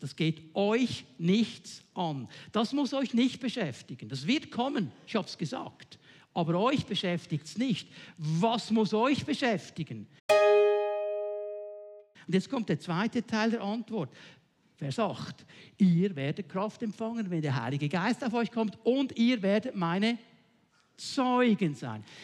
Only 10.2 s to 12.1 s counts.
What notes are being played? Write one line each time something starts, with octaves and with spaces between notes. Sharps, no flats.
G#4 D#5 G#5